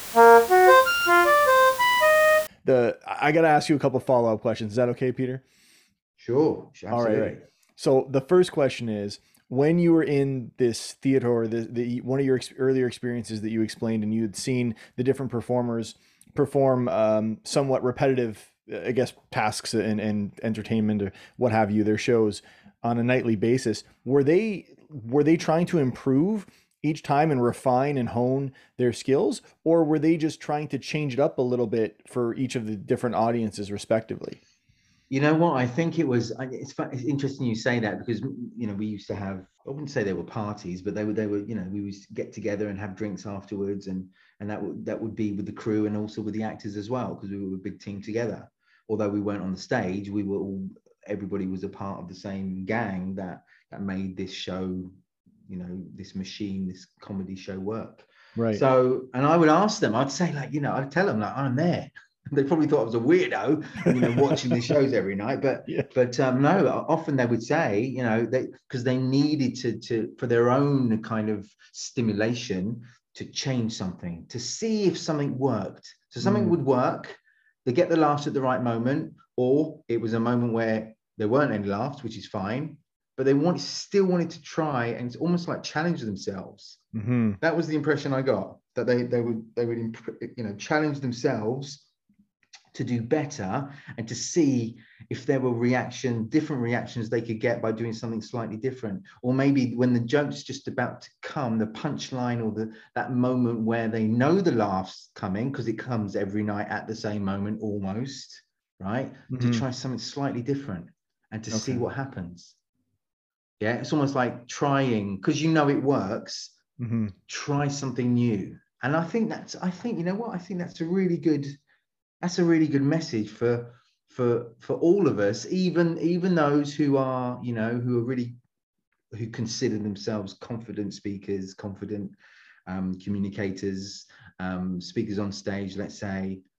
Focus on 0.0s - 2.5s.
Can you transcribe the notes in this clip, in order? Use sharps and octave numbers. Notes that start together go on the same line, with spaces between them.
A#3
F#4
C5
F6
F4
D5
C5
B5
D#5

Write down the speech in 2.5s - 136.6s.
The i gotta ask you a couple follow-up questions. Is that okay peter? Sure absolutely. all right so the first question is when you were in this theater the, the one of your ex- earlier experiences that you explained and you had seen the different performers perform um, somewhat repetitive, I guess, tasks and, and entertainment or what have you, their shows on a nightly basis. Were they were they trying to improve each time and refine and hone their skills, or were they just trying to change it up a little bit for each of the different audiences, respectively? You know what? I think it was. It's, it's interesting you say that because you know we used to have. I wouldn't say they were parties, but they were. They were. You know, we would get together and have drinks afterwards, and and that would that would be with the crew and also with the actors as well because we were a big team together. Although we weren't on the stage, we were all. Everybody was a part of the same gang that that made this show. You know, this machine, this comedy show work. Right. So, and I would ask them. I'd say like, you know, I'd tell them like, I'm there they probably thought I was a weirdo, you know, watching the shows every night. But yeah. but um, no, often they would say, you know, they because they needed to to for their own kind of stimulation to change something to see if something worked. So something mm. would work. They get the laughs at the right moment, or it was a moment where there weren't any laughs, which is fine. But they want still wanted to try, and it's almost like challenge themselves. Mm-hmm. That was the impression I got that they they would they would you know challenge themselves to do better and to see if there were reaction different reactions they could get by doing something slightly different or maybe when the joke's just about to come the punchline or the that moment where they know the laughs coming because it comes every night at the same moment almost right mm-hmm. to try something slightly different and to okay. see what happens yeah it's almost like trying because you know it works mm-hmm. try something new and i think that's i think you know what i think that's a really good that's a really good message for for for all of us even even those who are you know who are really who consider themselves confident speakers confident um, communicators um, speakers on stage let's say